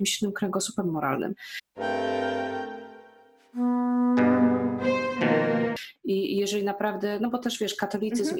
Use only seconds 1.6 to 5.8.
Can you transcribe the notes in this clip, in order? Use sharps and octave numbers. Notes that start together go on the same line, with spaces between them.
G2 A3 C4 A#4 G5
B3
G2 B2 G#4
C5
B2 D#3 F3 A#3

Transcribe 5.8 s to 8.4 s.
i jeżeli naprawdę, no bo też wiesz, katolicyzm mhm.